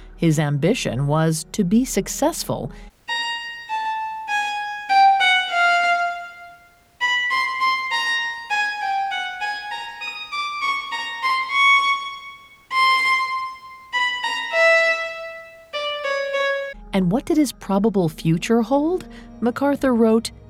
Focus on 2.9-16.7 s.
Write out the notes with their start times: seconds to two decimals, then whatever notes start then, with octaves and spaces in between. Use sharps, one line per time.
3.09 A#5
3.69 A5
4.29 G#5
4.89 G5
5.20 F#5
5.50 F5
7.01 B5
7.30 C6
7.60 C6
7.91 A#5
8.51 G#5
8.81 G5
9.11 F#5
9.41 G#5
9.71 A#5
10.01 D#6
10.32 D6
10.62 C#6
10.92 A#5
11.23 C6
11.52 C#6
12.73 C6
13.93 B5
14.23 A#5
14.53 E5
15.73 D5
16.04 C#5
16.33 C#5